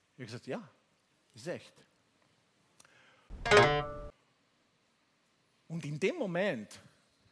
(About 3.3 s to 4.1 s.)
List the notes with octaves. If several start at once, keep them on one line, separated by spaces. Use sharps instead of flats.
A#3
G#3
A#2
D3